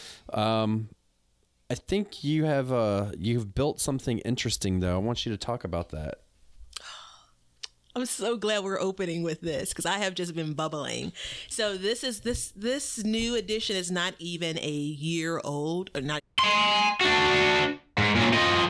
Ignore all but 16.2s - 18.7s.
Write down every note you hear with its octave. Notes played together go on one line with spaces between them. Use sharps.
G#5 C6
D4 F#4
G#2
A#2 F#3
F3 D#5